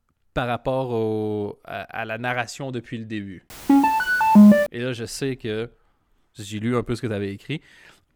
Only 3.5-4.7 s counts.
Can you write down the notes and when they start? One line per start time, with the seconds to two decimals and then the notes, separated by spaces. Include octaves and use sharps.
3.69 C#4
3.84 A5
4.00 F#6
4.21 A5
4.35 G#3
4.52 D5